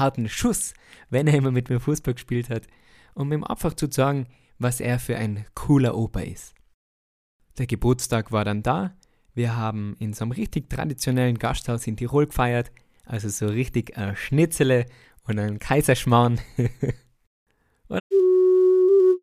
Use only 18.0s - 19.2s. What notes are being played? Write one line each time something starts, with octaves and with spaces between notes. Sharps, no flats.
G4
F#4
G4
F#4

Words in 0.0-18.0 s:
harten Schuss, wenn er immer mit mir Fußball gespielt hat, um ihm einfach zu sagen, was er für ein cooler Opa ist. Der Geburtstag war dann da. Wir haben in so einem richtig traditionellen Gasthaus in Tirol gefeiert, also so richtig ein Schnitzele und ein Kaiserschmarrn. und